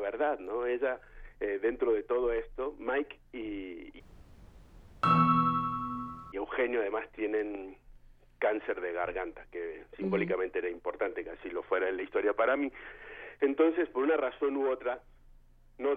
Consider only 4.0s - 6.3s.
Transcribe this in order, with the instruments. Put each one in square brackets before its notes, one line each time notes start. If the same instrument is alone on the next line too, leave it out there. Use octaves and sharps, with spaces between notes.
[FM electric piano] B2 E3 B3 [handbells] C#6 [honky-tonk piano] E6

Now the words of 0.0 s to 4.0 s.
verdad no ella eh, dentro de todo esto, Mike y,